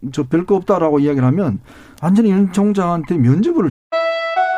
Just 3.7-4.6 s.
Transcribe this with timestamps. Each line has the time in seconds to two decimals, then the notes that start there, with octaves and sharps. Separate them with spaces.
3.93 E5
4.36 F#5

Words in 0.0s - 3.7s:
저별거 없다라고 이야기를 하면 완전히 윤 총장한테 면죄부를